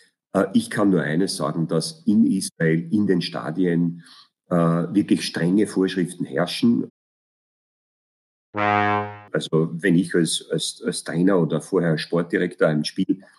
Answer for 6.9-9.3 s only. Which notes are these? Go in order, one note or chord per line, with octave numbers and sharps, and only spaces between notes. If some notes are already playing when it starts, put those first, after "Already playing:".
G#2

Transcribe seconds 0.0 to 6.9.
Äh, ich kann nur eines sagen, dass in Israel, in den Stadien äh, wirklich strenge Vorschriften herrschen.